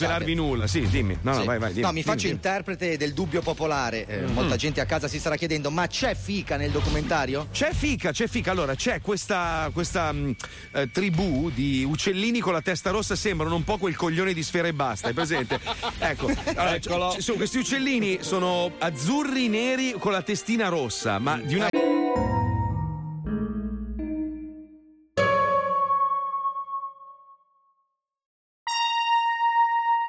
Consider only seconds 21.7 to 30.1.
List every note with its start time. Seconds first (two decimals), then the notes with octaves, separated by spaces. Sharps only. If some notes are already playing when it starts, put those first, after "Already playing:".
21.73 D4 E4 B4 C5 F#5 B5
22.16 C2 F#2 A2 B3 A#5
22.70 D#3
23.24 A#1 G#3 A3
23.99 D#4
25.17 C#5 D5 C#6
28.67 A#5